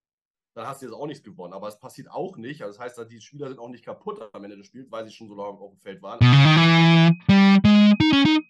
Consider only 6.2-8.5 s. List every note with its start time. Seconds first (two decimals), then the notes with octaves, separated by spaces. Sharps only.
6.21 B2
6.32 C#3
6.45 D#3
6.56 E3
7.29 G3
7.65 G#3
8.00 D#4
8.13 C#4
8.25 D#4